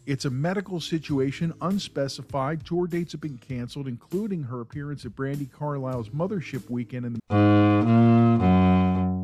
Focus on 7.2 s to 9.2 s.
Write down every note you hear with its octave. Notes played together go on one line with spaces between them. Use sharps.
G#2
A#2
F#2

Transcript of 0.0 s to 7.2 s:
It's a medical situation, unspecified. Tour dates have been canceled, including her appearance at Brandi Carlile's Mothership weekend in the